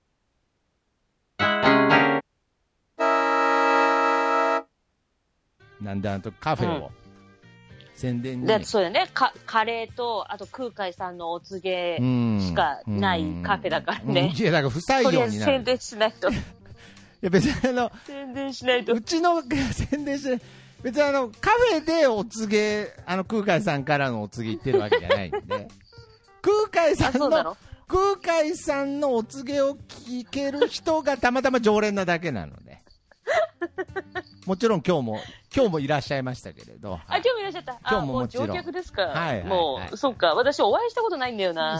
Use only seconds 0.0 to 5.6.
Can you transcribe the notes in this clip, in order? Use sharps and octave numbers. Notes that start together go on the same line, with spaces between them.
G#3 E4 E5 F#5
C3 G#3 C#4 G#4
D3 A#3 C#4 G4 G#4 A#4
C#4 E4 A#4 D#5 E5 E6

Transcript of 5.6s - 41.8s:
なんであのとカフェを宣伝に。で、そうだよね。か、カレーと、あと空海さんのお告げしかないカフェだからうんね。いや、だから不採用になる。ず宣伝しないと。いや、別にあの、宣伝しないとう。ちの 宣伝して、別にあの、カフェでお告げ、あの、空海さんからのお告げ言ってるわけじゃないんで、空海さんの、空海さんのお告げを聞ける人がたまたま常連なだけなので。もちろん今日も、今日もいらっしゃいましたけれど。あ、今日もいらっしゃった。今日ももちろん乗客ですか。はいはいはいもう、そっか。私お会いしたことないんだよな。